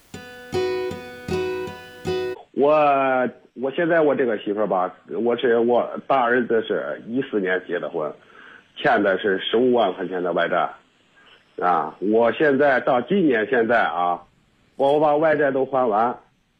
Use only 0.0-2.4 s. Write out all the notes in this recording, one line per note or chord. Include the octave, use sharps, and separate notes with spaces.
B3
D#4 F#4 B4
B3
D#4 F#4 B4
B3
D#4 F#4 B4